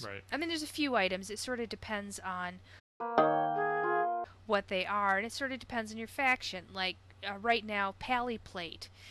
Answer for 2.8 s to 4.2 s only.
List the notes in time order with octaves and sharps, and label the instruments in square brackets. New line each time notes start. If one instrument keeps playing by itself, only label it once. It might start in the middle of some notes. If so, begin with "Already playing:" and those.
[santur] A#3 B4
[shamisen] D#3 [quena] C#5 [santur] G5
[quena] G#4
[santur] F4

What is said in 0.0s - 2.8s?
Right. I mean, there's a few items. It sort of depends on